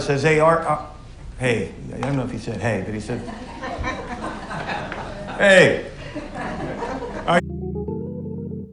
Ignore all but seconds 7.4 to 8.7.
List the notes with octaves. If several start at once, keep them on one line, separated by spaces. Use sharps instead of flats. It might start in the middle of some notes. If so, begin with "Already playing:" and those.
Already playing: D#2 C#3 E3 G3
F4
F#4
G#4
F#2 C#3 E3 G3 A#3 A4
A#4
B4
A4
A#4
A4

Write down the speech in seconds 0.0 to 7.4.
says, "Hey, are, are Hey, I don't know if he said hey, but he said, Hey, are